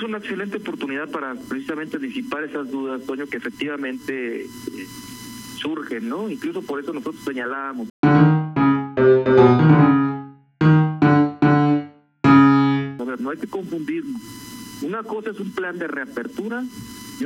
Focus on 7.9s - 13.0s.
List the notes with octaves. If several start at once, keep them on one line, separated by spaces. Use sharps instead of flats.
D3
D#3
C#3
C3
C3
B2
D#3
D3
C#3
D#3
D3
D3
C#3